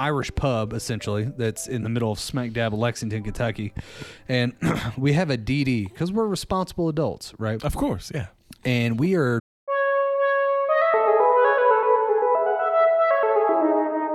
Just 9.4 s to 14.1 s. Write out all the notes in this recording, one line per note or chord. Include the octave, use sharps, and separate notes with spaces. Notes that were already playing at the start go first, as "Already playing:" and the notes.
C#5
C#5
D#5
E5
A4
G#4
B4
B4
C#5
B4
A4
B4
A4
G#4
B4
E5
F#5
E5
E5
E5
C#5
A4
G#4
E4
D#4
D#4
D#4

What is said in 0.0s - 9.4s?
Irish pub essentially that's in the middle of smack dab Lexington, Kentucky, and we have a DD because we're responsible adults, right? Of course, yeah. and we are